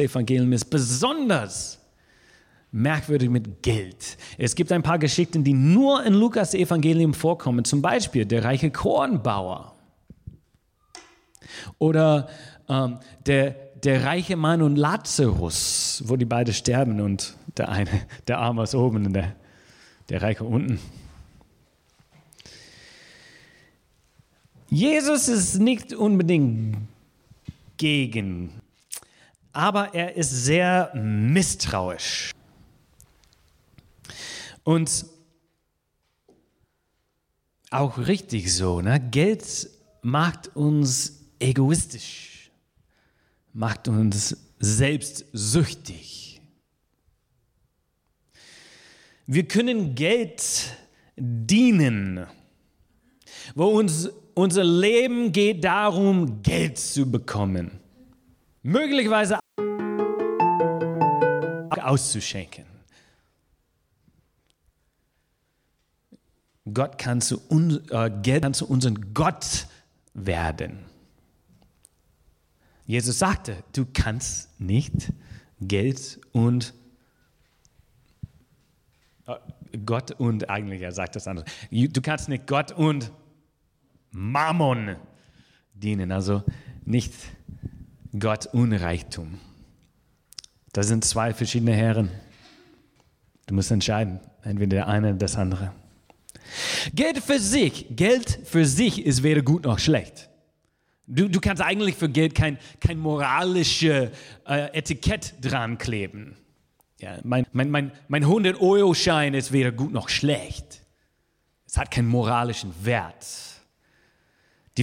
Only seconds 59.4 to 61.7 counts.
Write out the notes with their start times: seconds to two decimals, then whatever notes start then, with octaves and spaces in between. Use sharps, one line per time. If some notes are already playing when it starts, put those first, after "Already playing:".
59.58 G#3 G#4
59.79 G#3 F4
59.99 A3 G#4
60.19 A3 F4
60.40 F3 A5
60.60 E3 B4
60.81 E3 B4
60.94 E3
61.01 D3 A5
61.21 D3 B4
61.42 E3 B4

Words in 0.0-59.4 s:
Evangelium ist besonders merkwürdig mit Geld. Es gibt ein paar Geschichten, die nur in Lukas Evangelium vorkommen. Zum Beispiel der reiche Kornbauer. Oder ähm, der, der reiche Mann und Lazarus, wo die beiden sterben und der eine, der Arme ist oben und der, der Reiche unten. Jesus ist nicht unbedingt gegen, aber er ist sehr misstrauisch. Und auch richtig so, ne? Geld macht uns egoistisch, macht uns selbstsüchtig. Wir können Geld dienen, wo uns unser Leben geht darum, Geld zu bekommen, möglicherweise